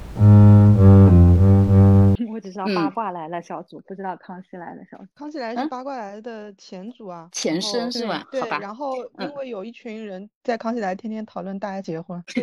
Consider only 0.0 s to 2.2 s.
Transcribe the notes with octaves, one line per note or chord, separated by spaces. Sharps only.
G#2
G2
F2
G2
G2